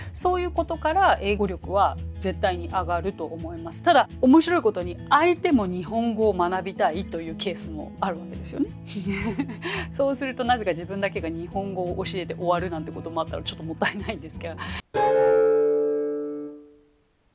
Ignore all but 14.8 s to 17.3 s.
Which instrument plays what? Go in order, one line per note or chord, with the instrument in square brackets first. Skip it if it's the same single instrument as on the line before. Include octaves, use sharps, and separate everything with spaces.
[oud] D3 G#4 C5